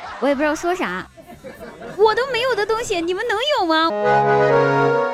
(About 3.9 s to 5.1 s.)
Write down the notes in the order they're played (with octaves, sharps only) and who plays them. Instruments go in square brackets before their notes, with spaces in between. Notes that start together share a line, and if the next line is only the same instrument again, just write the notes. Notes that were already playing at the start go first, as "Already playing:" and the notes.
Already playing: [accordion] G#3
C#3 G#4 B4
G#4 B4
D#5
B3 A#4 C#5
B3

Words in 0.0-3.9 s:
我也不知道说啥。我都没有的东西，你们能有吗？